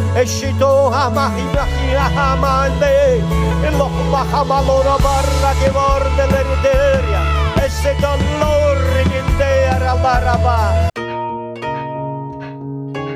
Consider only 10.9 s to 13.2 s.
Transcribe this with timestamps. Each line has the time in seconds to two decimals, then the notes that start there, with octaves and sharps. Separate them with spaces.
10.96 A#2 A#4 D#5
11.30 A#2
11.56 C#5
11.62 C#3 A#4 D#5
11.96 C#3
12.29 C#3
12.61 C#3
12.94 D#3 G#4 C#5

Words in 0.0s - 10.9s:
Eşi to hamahi bahi hamande. Lo mahamalora barra che vordeleri deria. Ese dolor che ara laraba.